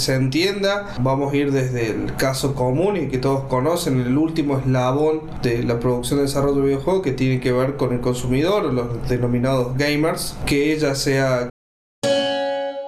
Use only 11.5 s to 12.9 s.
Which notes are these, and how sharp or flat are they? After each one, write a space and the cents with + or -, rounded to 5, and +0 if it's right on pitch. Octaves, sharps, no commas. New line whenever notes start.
C#4 +0 F#5 +0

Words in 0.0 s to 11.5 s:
se entienda, vamos a ir desde el caso común y que todos conocen, el último eslabón de la producción y desarrollo de videojuegos que tiene que ver con el consumidor, los denominados gamers, que ya sea